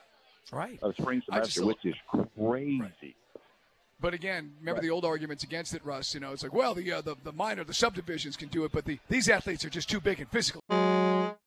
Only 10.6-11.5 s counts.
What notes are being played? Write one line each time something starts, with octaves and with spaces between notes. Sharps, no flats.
F#3 G#3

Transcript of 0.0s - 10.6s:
Right. of spring semester, which is crazy. But again, remember the old arguments against it, Russ. You know, it's like, well, the uh, the, the minor, the subdivisions can do it, but the these athletes are just too big and physical.